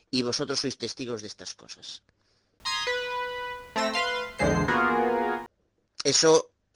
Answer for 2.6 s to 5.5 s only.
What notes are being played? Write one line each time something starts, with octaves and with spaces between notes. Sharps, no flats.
A#5 C6 D#6 G#6 B6
B4
A3 C4 E6 A#6
B4 F5 C6
A#1 E2 D3 G#3 C5 C7
A#3 B3 F4 F#4 G#4 A#4